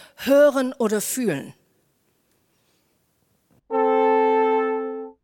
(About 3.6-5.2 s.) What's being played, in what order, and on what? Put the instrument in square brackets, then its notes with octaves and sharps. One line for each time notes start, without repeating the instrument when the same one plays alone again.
[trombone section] C4 A4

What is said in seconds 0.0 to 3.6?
hören oder fühlen.